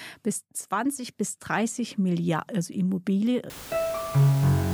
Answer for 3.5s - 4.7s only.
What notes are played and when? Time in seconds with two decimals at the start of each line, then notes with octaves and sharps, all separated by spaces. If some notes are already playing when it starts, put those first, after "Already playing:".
3.72 E5
3.94 D6
4.14 C#3
4.43 F#1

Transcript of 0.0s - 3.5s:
bis 20 bis 30 Milliarden, also Immobilie,